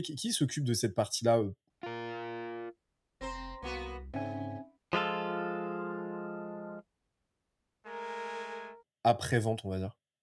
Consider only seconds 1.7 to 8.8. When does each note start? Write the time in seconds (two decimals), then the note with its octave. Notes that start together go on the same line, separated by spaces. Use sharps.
1.83 F4 A#4
3.21 F1 C4 C5 A#5 C6 A#6
3.62 C2 A#3 B3 F#4
4.14 G#2 C#3 C4 C#4 D#4 E5 G#5
4.93 F3 G#3 F4 A4
7.86 G#3 A3 A#4 G#5